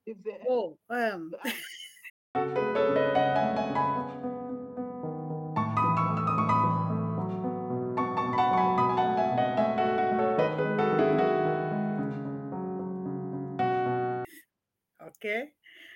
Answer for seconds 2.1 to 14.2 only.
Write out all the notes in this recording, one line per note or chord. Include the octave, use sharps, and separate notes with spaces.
C#3 F#4 A4
G#4 B4
A3
A4 C#5
C#3
B4 D#5
C#3 D#5 F#5
E5 G#5
A3
E5 G#5
C#3
G#5 B5
B3
B3
B3
B3
D#3
D#3
A2 A5 C#6
B5 D#6
E3
C#6 E6
A3
E6
D#6
A2 C#6
B5 D#6
E3
A3
F#3
B3
B2
B3 A5 C#6
A5 C#6
B2
B5
F#5 A5
F#3 C#6
G#5 B5
B2 B5 D#6
G#5
F#5 A5
A3
E5 G#5
B2
D#5 F#5
A3 E5 G#5
F#4 A4
A3
F#4
A3
A4 C#5
D#3 B4 D#5
G#4 B4
G#3
F#4 A4
D#3
E4 G#4
E4
D#3 F#4
D#3
G#3
C#3
C#3
F#3
F#3
C#3
C#3
B2 F#4
B2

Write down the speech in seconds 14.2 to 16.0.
okay.